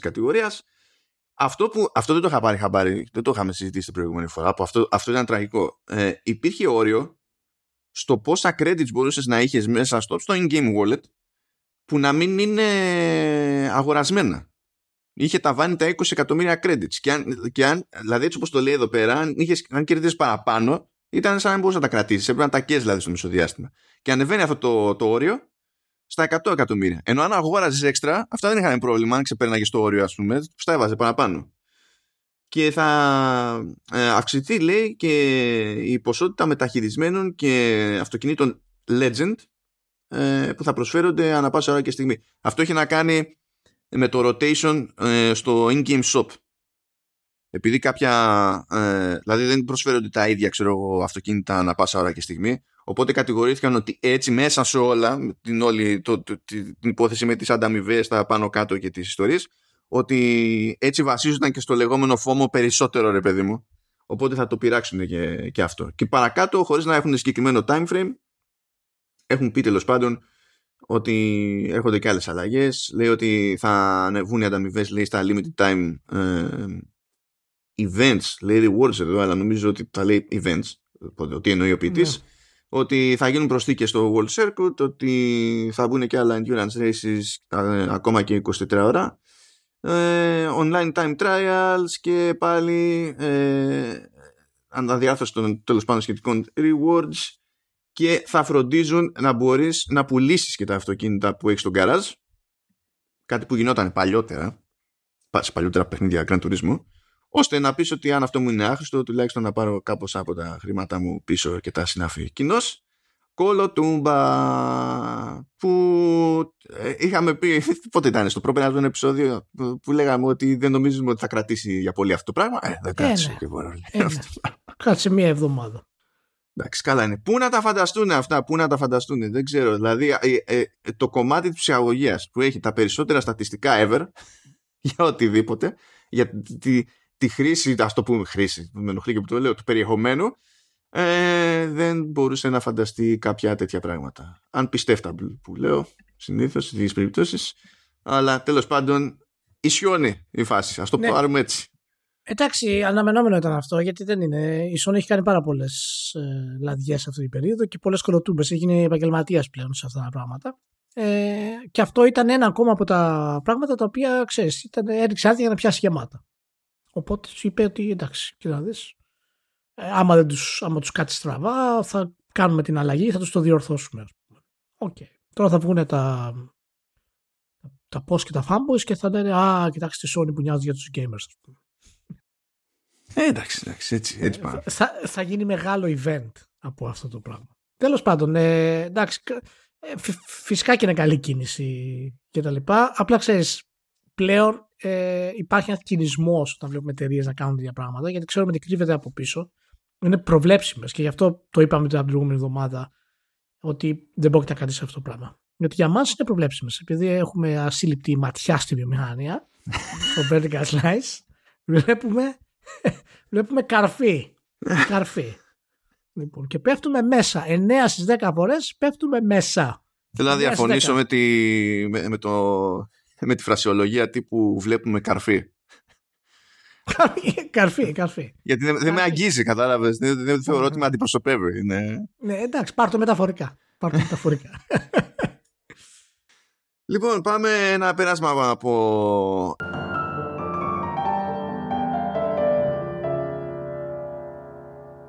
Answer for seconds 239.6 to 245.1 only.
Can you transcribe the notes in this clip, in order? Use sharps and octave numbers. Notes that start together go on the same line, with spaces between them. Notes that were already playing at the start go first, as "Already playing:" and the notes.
Already playing: G1 F2 D3 F6
G1 F6
G1 E6
D3
F2 D6
D6
G1 C#6
E2 A#5
G5
G3 A5
D3
E2
E2 G5
G3 F5
D3 E5
E2 D5
C#2
F3
C#3 E5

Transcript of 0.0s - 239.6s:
κατηγορίας αυτό, που, αυτό δεν το είχα πάρει χαμπάρι δεν το είχαμε συζητήσει την προηγούμενη φορά που αυτό, αυτό ήταν τραγικό ε, υπήρχε όριο στο πόσα credits μπορούσες να είχες μέσα στο, στο in-game wallet που να μην είναι αγορασμένα. Είχε ταβάνει τα 20 εκατομμύρια credits. Και αν, και αν δηλαδή έτσι όπως το λέει εδώ πέρα, αν, είχες, αν κερδίζεις παραπάνω, ήταν σαν να μην μπορούσες να τα κρατήσεις. Έπρεπε να τα καίς δηλαδή στο μισοδιάστημα. Και ανεβαίνει αυτό το, το όριο στα 100 εκατομμύρια. Ενώ αν αγόραζες έξτρα, αυτά δεν είχαν πρόβλημα. Αν ξεπέρναγες το όριο, ας πούμε, τους τα έβαζε παραπάνω. Και θα ε, αυξηθεί, λέει, και η ποσότητα μεταχειρισμένων και αυτοκινήτων Legend ε, που θα προσφέρονται ανά πάσα ώρα και στιγμή. Αυτό έχει να κάνει με το rotation ε, στο in-game shop. Επειδή κάποια. Ε, δηλαδή δεν προσφέρονται τα ίδια ξέρω εγώ, αυτοκίνητα ανά πάσα ώρα και στιγμή. Οπότε κατηγορήθηκαν ότι έτσι μέσα σε όλα, με την, όλη, το, το, την υπόθεση με τις ανταμοιβές, τα πάνω κάτω και τις ιστορίες, ότι έτσι βασίζονταν και στο λεγόμενο φόμο περισσότερο ρε παιδί μου. Οπότε θα το πειράξουν και, και αυτό. Και παρακάτω, χωρίς να έχουν συγκεκριμένο time frame, έχουν πει τέλος πάντων ότι έρχονται και άλλες αλλαγές. Λέει ότι θα ανεβούν οι ανταμοιβές λέει στα limited time ε, events, λέει rewards εδώ, αλλά νομίζω ότι θα λέει events, ότι εννοεί ο ποιητής. Ναι. Ότι θα γίνουν προσθήκες στο World Circuit, ότι θα μπουν και άλλα endurance races ε, ακόμα και 24 ώρα. Ε, online time trials και πάλι ε, αναδιάρθρωση των τέλος πάντων σχετικών rewards και θα φροντίζουν να μπορείς να πουλήσεις και τα αυτοκίνητα που έχεις στον garage κάτι που γινόταν παλιότερα σε παλιότερα παιχνίδια Grand Turismo ώστε να πεις ότι αν αυτό μου είναι άχρηστο τουλάχιστον να πάρω κάπως από τα χρήματα μου πίσω και τα συνάφη κοινώς Κολοτούμπα που ε, είχαμε πει πότε ήταν στο προπερασμένο επεισόδιο που, που λέγαμε ότι δεν νομίζουμε ότι θα κρατήσει για πολύ αυτό το πράγμα ε, δεν κράτησε ναι. και εγώ Ε, ναι. Κάτσε μία εβδομάδα. Εντάξει, καλά είναι. Πού να τα φανταστούν αυτά, πού να τα φανταστούν, δεν ξέρω. Δηλαδή, ε, ε, το κομμάτι της ψυχαγωγίας που έχει τα περισσότερα στατιστικά ever για οτιδήποτε, για τη, τη χρήση, ας το πούμε χρήση, με ενοχλεί και που το λέω, του περιεχομένου, ε, δεν μπορούσε να φανταστεί κάποια τέτοια πράγματα. Αν πιστεύταμπλ που λέω, συνήθως σε τέτοιες περιπτώσεις, αλλά τέλος πάντων ισιώνει η φάση. Ας το Ναι. πάρουμε έτσι. Εντάξει, αναμενόμενο ήταν αυτό, γιατί δεν είναι. Η Sony έχει κάνει πάρα πολλές ε, λαδιές αυτή την περίοδο και πολλές κολοτούμπες. Έγινε επαγγελματίας πλέον σε αυτά τα πράγματα. Ε, και αυτό ήταν ένα ακόμα από τα πράγματα τα οποία ξέρεις, έριξε άδεια για να πιάσει γεμάτα. Οπότε σου είπε ότι εντάξει, κοίτα να δεις, ε, άμα, δεν τους, άμα τους κάτσεις στραβά, θα κάνουμε την αλλαγή, θα τους το διορθώσουμε. ας πούμε. Οκ. Τώρα θα βγουν τα, τα post και τα fanboys και θα λένε Α, κοιτάξτε τη Sony που νοιάζει για τους gamers. Ας πούμε. Ε, εντάξει, εντάξει, έτσι, έτσι πάμε. θα, θα γίνει μεγάλο event από αυτό το πράγμα. Τέλος πάντων, ε, εντάξει, ε, φυ- φυσικά και είναι καλή κίνηση και τα λοιπά. Απλά ξέρεις, πλέον ε, υπάρχει ένας κυνισμός όταν βλέπουμε εταιρείες να κάνουν τέτοια πράγματα, γιατί ξέρουμε τι κρύβεται από πίσω. είναι προβλέψιμες και γι' αυτό το είπαμε την προηγούμενη εβδομάδα ότι δεν πρόκειται να κρατήσει αυτό το πράγμα. Γιατί για μας είναι προβλέψιμες επειδή έχουμε ασύλληπτη ματιά στη βιομηχανία στο vertical slice βλέπουμε, βλέπουμε καρφί καρφί λοιπόν, και πέφτουμε μέσα 9 στις 10 φορές πέφτουμε μέσα Θέλω να διαφωνήσω με τη, με, με, το, με τη φρασιολογία τύπου βλέπουμε καρφί καρφί, καρφί. Γιατί δεν, δεν με αγγίζει, κατάλαβες. Δεν, δεν θεωρώ ότι με αντιπροσωπεύει. Ναι, ναι εντάξει, πάρ το μεταφορικά. Πάρ το μεταφορικά. λοιπόν, πάμε ένα πέρασμα από